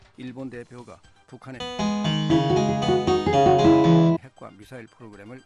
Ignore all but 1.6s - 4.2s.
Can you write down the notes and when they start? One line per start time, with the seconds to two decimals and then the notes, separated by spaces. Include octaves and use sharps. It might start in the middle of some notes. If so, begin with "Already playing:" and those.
Already playing: B3
1.79 G#3
2.05 D#3
2.30 C#3 E4
2.50 F#4
2.56 G#3
2.68 G#4
2.82 B3
2.88 F#4
3.07 D#4 F#4
3.26 G#4
3.33 C#3
3.46 F#4
3.59 G#3
3.64 E4
3.84 E2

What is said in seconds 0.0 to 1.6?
일본 대표가 북한의